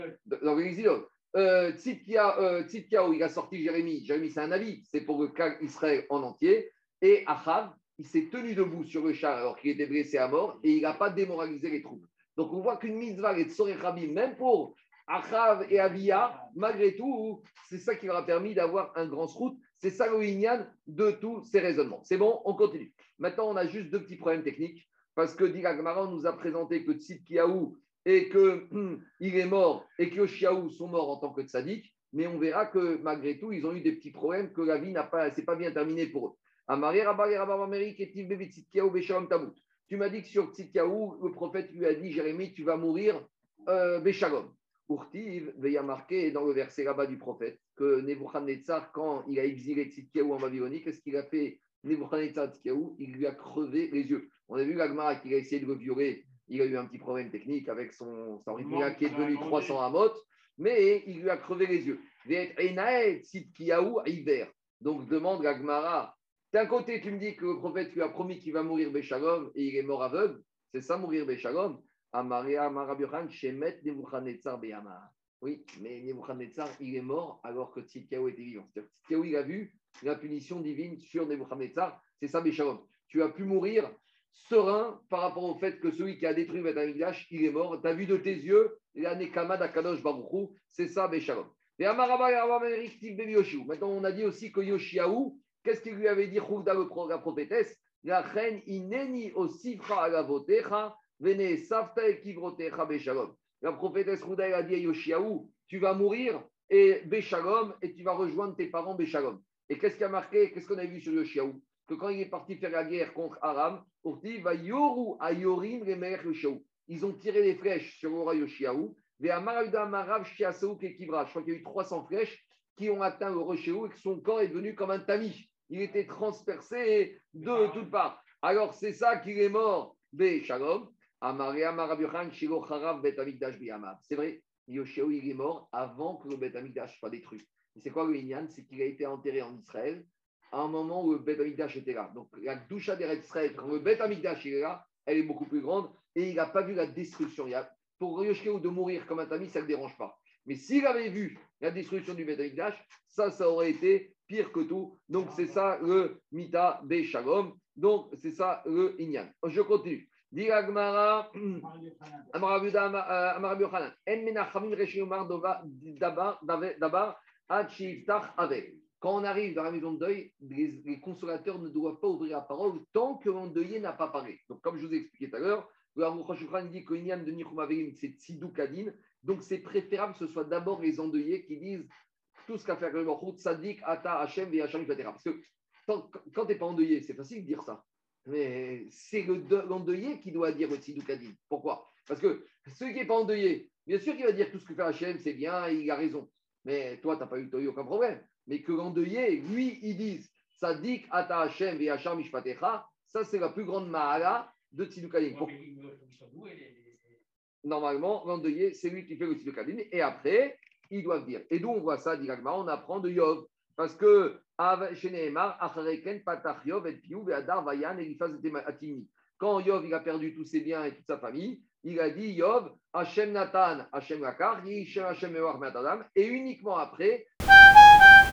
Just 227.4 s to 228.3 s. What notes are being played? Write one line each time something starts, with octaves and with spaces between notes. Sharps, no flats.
G5
G#5
G5